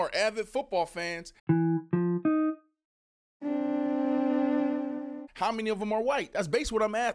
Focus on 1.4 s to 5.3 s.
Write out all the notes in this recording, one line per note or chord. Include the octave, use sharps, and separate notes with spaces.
E3
F3
D#4
C4 D4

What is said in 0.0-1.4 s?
are avid football fans.